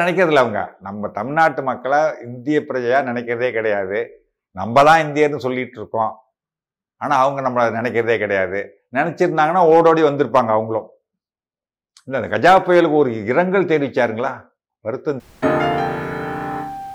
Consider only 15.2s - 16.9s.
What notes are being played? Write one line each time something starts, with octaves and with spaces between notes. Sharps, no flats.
F1 D#2 D3 F3 D#5
F5
G5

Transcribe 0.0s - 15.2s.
நினைக்கிறதில்ல அவங்க. நம்ம தமிழ்நாட்டு மக்களை இந்திய பிரஜையா நினைக்கிறதே கிடையாது. நம்ம தான் இந்தியர்னு சொல்லிட்டு இருக்கோம். ஆனா அவங்க நம்மளை நினைக்கிறதே கிடையாது. நினைச்சிருந்தாங்கன்னா ஓடோடி வந்திருப்பாங்க அவங்களும். இல்லை இந்த கஜா புயலுக்கு ஒரு இரங்கல் தெரிவிச்சாருங்களா? வருத்தம்